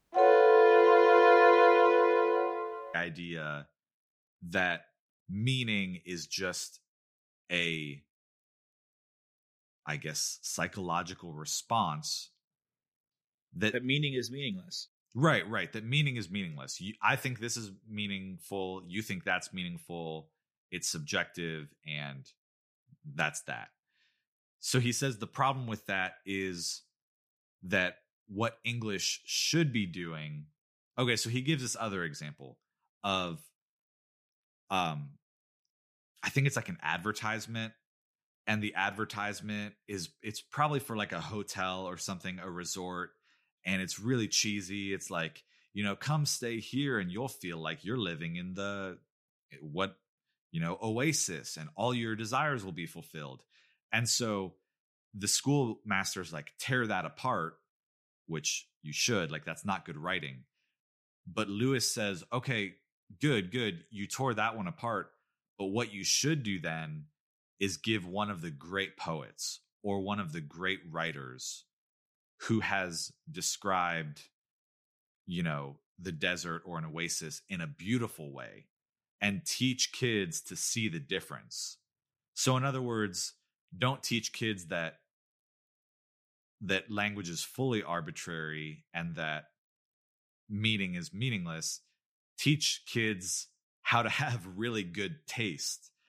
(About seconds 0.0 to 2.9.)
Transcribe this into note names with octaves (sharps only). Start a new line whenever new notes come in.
F4 A4 B4 C#5 F#5